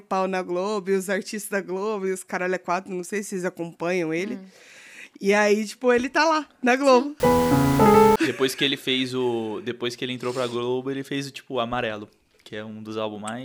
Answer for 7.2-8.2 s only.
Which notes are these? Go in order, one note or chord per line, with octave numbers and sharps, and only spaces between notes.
E2 B4
C#3
G#3 A4
G#4
A4